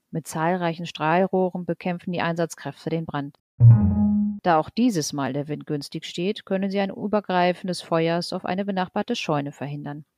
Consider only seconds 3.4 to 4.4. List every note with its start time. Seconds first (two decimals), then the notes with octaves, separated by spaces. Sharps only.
3.60 A#2
3.70 G#3
3.80 F#2
3.91 G#3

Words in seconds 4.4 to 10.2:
Da auch dieses Mal der Wind günstig steht, können sie ein Übergreifen des Feuers auf eine benachbarte Scheune verhindern.